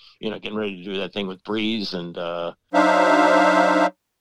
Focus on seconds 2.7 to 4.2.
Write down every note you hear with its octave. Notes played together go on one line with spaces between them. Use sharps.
F#3 D4 D#4 C5 E5 F5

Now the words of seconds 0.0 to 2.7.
you know getting ready to do that thing with Brees and uh,